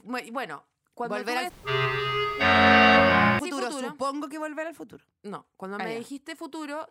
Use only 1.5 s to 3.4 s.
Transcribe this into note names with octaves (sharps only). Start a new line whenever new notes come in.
C3 G4 G#4
G#4
F#2 F3 A3 C#5 F#5 G6
A#2 G#3 G#6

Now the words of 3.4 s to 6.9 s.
futuro. Supongo que volver al futuro. no, cuando Ah, me ya. dijiste futuro,